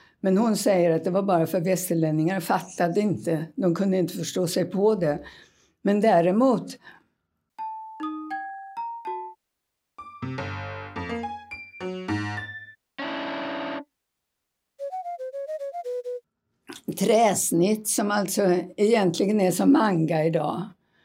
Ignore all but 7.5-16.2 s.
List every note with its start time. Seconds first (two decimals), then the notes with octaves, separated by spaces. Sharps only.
7.59 A5
8.00 D#4 D#6
8.31 G5 G#6
8.77 A#5
9.05 F#4 A5
9.98 D6
10.22 C3
10.38 G1
10.96 F2
11.09 A#3
11.23 G#5
11.51 D7
11.80 F#3
12.08 G#2
12.37 A6
12.99 C#4 D4 E4
14.80 C#5
14.91 F#5
15.04 F5
15.19 C5
15.33 C#5
15.47 D#5
15.59 C#5
15.73 F5
15.85 B4
16.05 B4